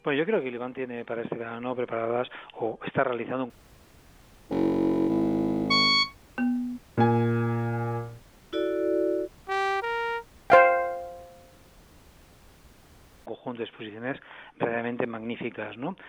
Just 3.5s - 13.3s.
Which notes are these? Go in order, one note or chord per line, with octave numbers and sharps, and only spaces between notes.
F#1 E4
G#1
C#6
B3
A#2 G#5
E4 F#4 A4 D5
G4
A#4
C5 F5 G5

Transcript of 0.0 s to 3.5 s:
Pues yo creo que el Iván tiene para este verano preparadas o está realizando un